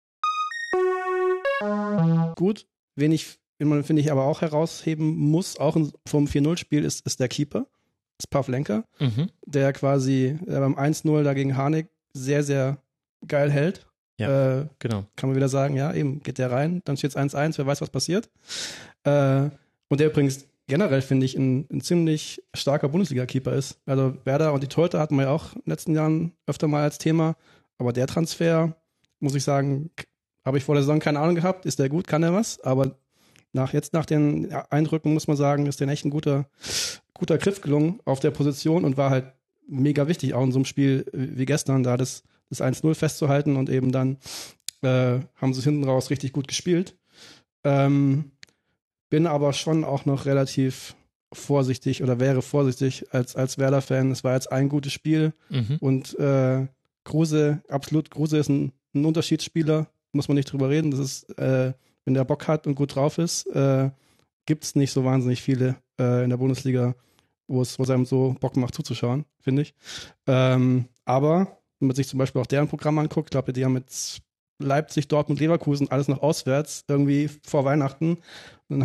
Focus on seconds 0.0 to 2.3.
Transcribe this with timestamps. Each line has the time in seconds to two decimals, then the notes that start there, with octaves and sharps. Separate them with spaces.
0.23 D#6
0.51 A#6
0.73 F#4
1.45 C#5
1.61 G#3
1.98 E3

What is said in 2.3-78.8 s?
gut. Wen ich, finde ich, aber auch herausheben muss, auch vom 4-0-Spiel, ist, ist der Keeper, ist Pavlenka, Mhm. der quasi äh, beim 1-0 dagegen Harnik sehr, sehr geil hält. Ja. Äh, Genau. kann man wieder sagen, ja, eben geht der rein, dann steht es 1-1, wer weiß, was passiert. Äh, und der übrigens generell, finde ich, ein, ein ziemlich starker Bundesliga-Keeper ist. Also Werder und die Torhüter hatten wir ja auch in den letzten Jahren öfter mal als Thema, aber der Transfer, muss ich sagen, habe ich vor der Saison keine Ahnung gehabt, ist der gut, kann er was, aber nach jetzt nach den Eindrücken muss man sagen, ist der echt ein guter, guter Griff gelungen auf der Position und war halt mega wichtig, auch in so einem Spiel wie gestern, da das, das 1-0 festzuhalten und eben dann äh, haben sie hinten raus richtig gut gespielt. Ähm, bin aber schon auch noch relativ vorsichtig oder wäre vorsichtig als, als Werder-Fan. Es war jetzt ein gutes Spiel Mhm. und äh, Kruse, absolut, Kruse ist ein, ein Unterschiedsspieler, muss man nicht drüber reden. Das ist, äh, wenn der Bock hat und gut drauf ist, äh, gibt's nicht so wahnsinnig viele äh, in der Bundesliga, wo es, wo es einem so Bock macht zuzuschauen, finde ich. Ähm, aber wenn man sich zum Beispiel auch deren Programm anguckt, glaube ich, die haben jetzt Leipzig, Dortmund, Leverkusen, alles noch auswärts, irgendwie vor Weihnachten. Und dann